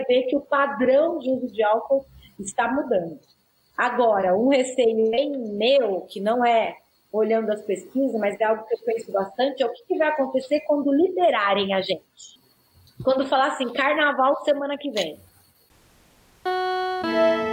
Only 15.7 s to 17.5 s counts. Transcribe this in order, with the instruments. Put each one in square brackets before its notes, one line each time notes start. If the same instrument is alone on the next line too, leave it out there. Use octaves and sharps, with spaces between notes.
[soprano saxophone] F#4
[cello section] A#3 A4 E5 [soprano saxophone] E4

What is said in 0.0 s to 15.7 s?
ver que o padrão de uso de álcool está mudando. Agora, um receio bem meu, que não é olhando as pesquisas, mas é algo que eu penso bastante, é o que, vai acontecer quando liberarem a gente. Quando falar assim, carnaval semana que vem.